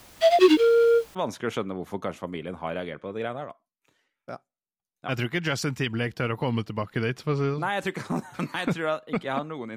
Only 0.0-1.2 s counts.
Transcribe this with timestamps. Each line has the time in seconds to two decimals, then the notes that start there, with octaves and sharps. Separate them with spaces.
0.22 E5
0.31 F5
0.40 F#4
0.49 D#4
0.58 A#4